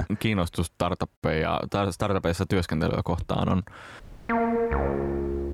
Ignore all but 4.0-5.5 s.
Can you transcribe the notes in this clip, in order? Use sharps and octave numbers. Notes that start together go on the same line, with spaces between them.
A#3
C#2